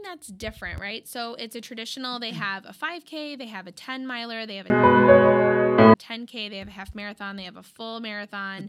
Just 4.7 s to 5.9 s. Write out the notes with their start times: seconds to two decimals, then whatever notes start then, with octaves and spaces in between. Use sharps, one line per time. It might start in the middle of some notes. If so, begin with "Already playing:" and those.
Already playing: B2 G#3
4.83 B4
5.08 C#5
5.78 A2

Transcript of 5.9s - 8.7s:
10K, they have a half marathon, they have a full marathon.